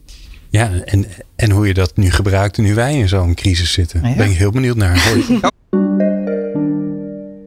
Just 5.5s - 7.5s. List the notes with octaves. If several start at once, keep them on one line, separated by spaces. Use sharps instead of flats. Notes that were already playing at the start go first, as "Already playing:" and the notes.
G3 D4 F#4
C5 D#5
A#4 D5
D#3 G3 D4